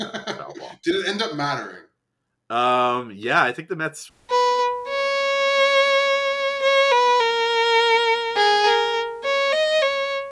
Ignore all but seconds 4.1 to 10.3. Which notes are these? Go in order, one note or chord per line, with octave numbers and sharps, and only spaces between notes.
B4
C#5
C#5
B4
A#4
G#4
A#4
C#5
D#5
C#5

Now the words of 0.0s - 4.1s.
uh, foul ball. Did it end up mattering? Um, yeah, I think the Mets